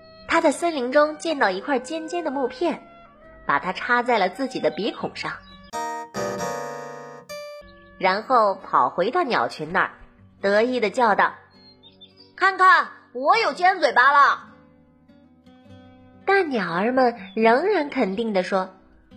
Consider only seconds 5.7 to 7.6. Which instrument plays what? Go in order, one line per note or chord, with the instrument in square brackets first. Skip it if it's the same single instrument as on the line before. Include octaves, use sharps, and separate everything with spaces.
[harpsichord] A#3 D#4
C2 A#2 G3 B3
D3 A#3 B3 C#4
D5